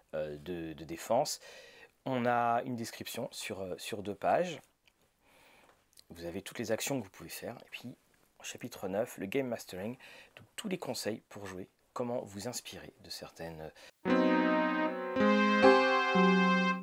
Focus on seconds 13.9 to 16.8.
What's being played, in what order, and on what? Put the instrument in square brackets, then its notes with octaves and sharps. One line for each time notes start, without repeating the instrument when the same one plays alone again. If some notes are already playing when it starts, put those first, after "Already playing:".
[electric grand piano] F#3 B3 C4 [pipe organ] D#4
[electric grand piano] G#3 C4 [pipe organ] C5
[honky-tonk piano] C4 G4 [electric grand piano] F#5 G#5 [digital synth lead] C#6
[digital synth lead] F#3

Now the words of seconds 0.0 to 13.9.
de, défense. On a une description sur, sur deux pages. Vous avez toutes les actions que vous pouvez faire. Et puis chapitre 9, le game mastering, tous les conseils pour jouer, comment vous inspirer de certaines